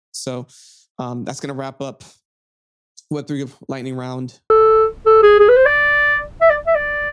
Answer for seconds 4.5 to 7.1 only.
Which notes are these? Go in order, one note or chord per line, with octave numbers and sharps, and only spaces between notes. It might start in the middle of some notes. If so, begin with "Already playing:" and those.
Already playing: A4
A4
G#4
G#4
B4
C5
D5
E5
D5
E5
D5